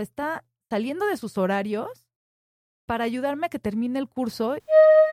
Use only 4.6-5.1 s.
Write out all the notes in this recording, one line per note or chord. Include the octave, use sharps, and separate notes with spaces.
D#5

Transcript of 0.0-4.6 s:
está saliendo de sus horarios para ayudarme a que termine el curso